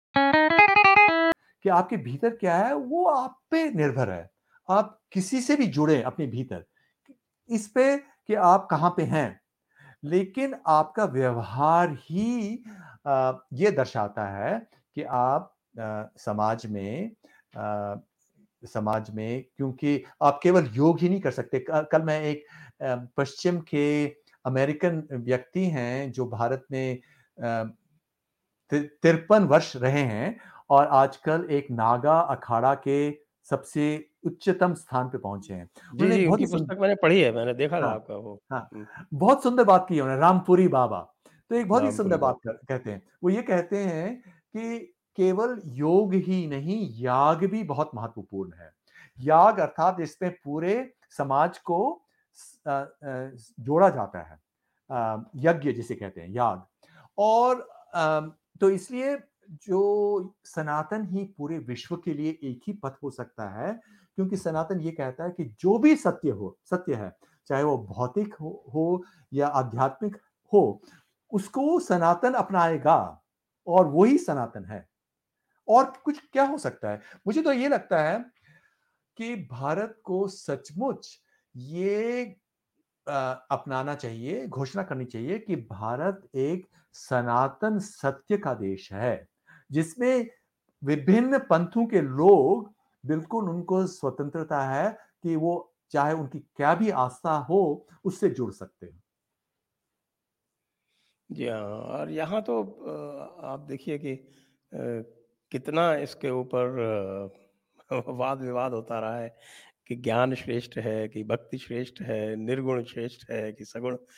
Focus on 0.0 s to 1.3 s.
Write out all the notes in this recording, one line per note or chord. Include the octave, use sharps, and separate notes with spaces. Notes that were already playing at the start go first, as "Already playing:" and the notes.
C#4
D#4
E4
G#4
G4
G#4
G4
G#4
E4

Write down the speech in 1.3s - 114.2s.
कि आपके भीतर क्या है, वो आप पे निर्भर है। आप किसी से भी जुड़े अपने भीतर। इस पे कि आप कहाँ पे हैं। लेकिन आपका व्यवहार ही ये दर्शाता है कि आप समाज में समाज में क्योंकि आप केवल योग ही नहीं कर सकते। कल मैं एक पश्चिम के अमेरिकन व्यक्ति हैं जो भारत में तिरपन वर्ष रहे हैं और आजकल एक नागा अखाड़ा के सबसे उच्चतम स्थान पे पहुँचे हैं। जी, जी, बहुत पुस्तक मैंने पढ़ी है मैंने देखा हाँ, था आपका वो। हाँ, हम्म। बहुत सुंदर बात की उन्होंने रामपुरी बाबा। तो एक बहुत ही सुंदर बात कहते हैं। वो ये कहते हैं कि केवल योग ही नहीं याग भी बहुत महत्वपूर्ण है। याग अर्थात इसमें पूरे समाज को जोड़ा जाता है। यज्ञ जिसे कहते हैं याग। और तो इसलिए जो सनातन ही पूरे विश्व के लिए एक ही पथ हो सकता है क्योंकि सनातन ये कहता है कि जो भी सत्य हो सत्य है चाहे वो भौतिक हो, हो या आध्यात्मिक हो उसको सनातन अपनाएगा और वही सनातन है। और कुछ क्या हो सकता है? मुझे तो ये लगता है कि भारत को सचमुच ये अपनाना चाहिए, घोषणा करनी चाहिए कि भारत एक सनातन सत्य का देश है, जिसमें विभिन्न पंथों के लोग बिल्कुल उनको स्वतंत्रता है कि वो चाहे उनकी क्या भी आस्था हो, उससे जुड़ सकते हैं। जी हाँ और यहाँ तो आप देखिए कि कितना इसके ऊपर वाद विवाद होता रहा है कि ज्ञान श्रेष्ठ है, कि भक्ति श्रेष्ठ है, निर्गुण श्रेष्ठ है, कि सगुण